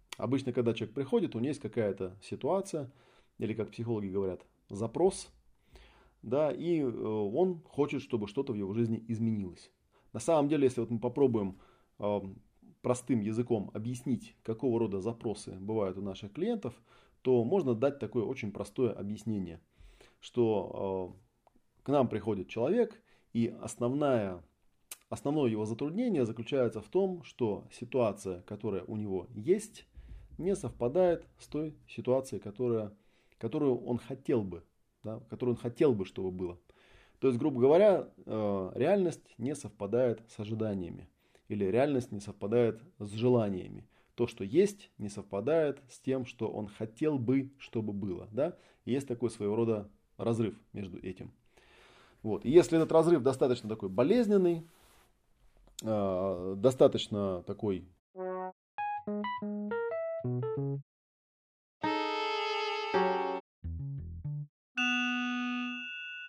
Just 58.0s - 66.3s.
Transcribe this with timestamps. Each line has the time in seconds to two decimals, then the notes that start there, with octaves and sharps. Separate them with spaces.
58.17 F#3
58.78 G#5
59.07 G#3
59.24 B5
59.42 G#3
59.71 A#4
59.91 E5
60.24 B2
60.43 A4
60.57 C#3
61.83 D#4 G#4 A4
62.94 F#3 C#4 G4
63.64 E2
63.79 C#3
63.98 E1
64.25 D3
64.77 B3 F#6 E7 F7